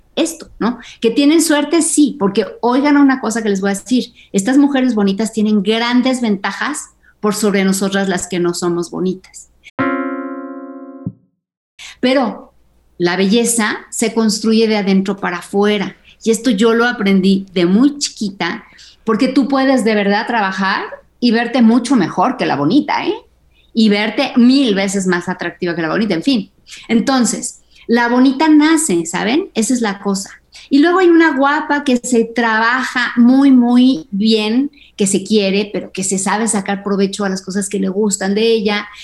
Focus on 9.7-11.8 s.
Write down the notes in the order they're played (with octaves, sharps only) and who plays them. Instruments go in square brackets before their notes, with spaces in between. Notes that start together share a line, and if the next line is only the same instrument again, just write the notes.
[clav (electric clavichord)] C4 C#4 F4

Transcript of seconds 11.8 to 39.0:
Pero la belleza se construye de adentro para afuera. Y esto yo lo aprendí de muy chiquita, porque tú puedes de verdad trabajar y verte mucho mejor que la bonita, ¿eh? Y verte mil veces más atractiva que la bonita, en fin. Entonces, la bonita nace, ¿saben? Esa es la cosa. Y luego hay una guapa que se trabaja muy, muy bien, que se quiere, pero que se sabe sacar provecho a las cosas que le gustan de ella,